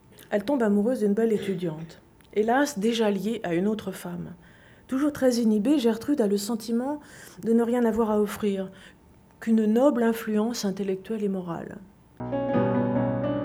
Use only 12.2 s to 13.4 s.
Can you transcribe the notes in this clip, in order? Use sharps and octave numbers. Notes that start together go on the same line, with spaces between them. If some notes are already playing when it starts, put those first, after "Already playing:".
Already playing: B1
C#4
C#4
B2 G3 B3
B3
B1 C#4
D4